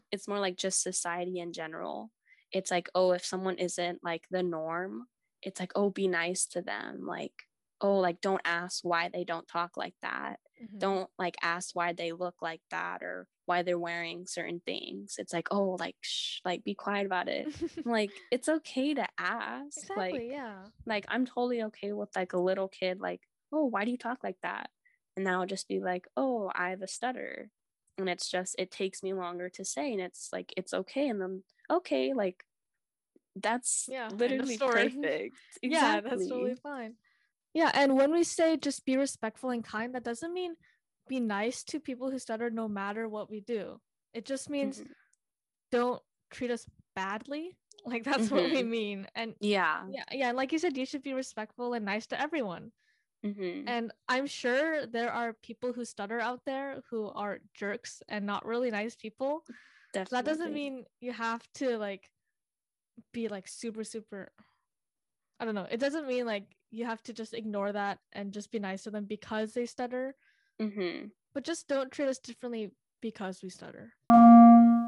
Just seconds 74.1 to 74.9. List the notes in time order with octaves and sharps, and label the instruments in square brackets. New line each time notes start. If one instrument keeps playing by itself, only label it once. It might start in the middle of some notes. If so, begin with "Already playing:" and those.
Already playing: [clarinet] A#3